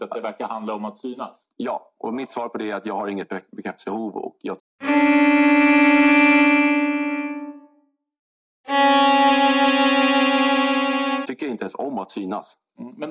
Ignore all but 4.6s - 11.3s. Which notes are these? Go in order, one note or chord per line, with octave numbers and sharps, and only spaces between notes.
C#4 D4
C4 C#4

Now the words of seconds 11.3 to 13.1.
tycker inte ens om att synas. Mm. Men